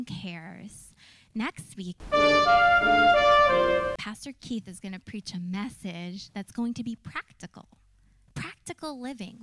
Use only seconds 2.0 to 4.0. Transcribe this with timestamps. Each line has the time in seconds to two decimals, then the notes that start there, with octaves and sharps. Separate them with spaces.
2.13 D#2 D3 G#3 D4 D5
2.47 F5
2.81 D2 D3 G#3 D#4 F5
3.15 D5
3.49 C2 A#2 F3 C5